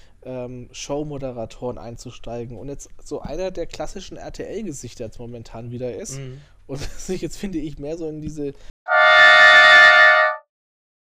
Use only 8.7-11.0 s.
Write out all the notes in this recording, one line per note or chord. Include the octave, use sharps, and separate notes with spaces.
D5 D#5 F5 F#5 A5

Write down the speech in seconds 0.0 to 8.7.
ähm, Show-Moderatoren einzusteigen und jetzt so einer der klassischen RTL-Gesichter jetzt momentan wieder ist. Mhm. Und sich jetzt finde ich mehr so in diese,